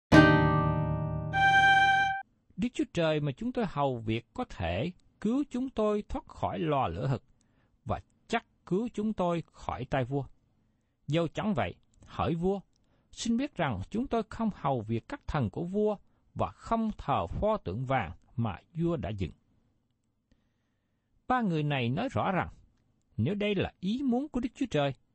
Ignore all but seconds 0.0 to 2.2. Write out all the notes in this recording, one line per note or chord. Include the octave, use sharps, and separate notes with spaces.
D1 D#2 C3 D4 D#4 G4
G5 G6